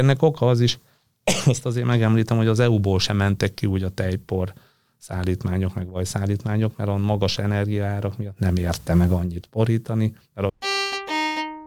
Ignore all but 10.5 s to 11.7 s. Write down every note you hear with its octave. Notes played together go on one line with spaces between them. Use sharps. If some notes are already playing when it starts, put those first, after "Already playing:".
G4
D#4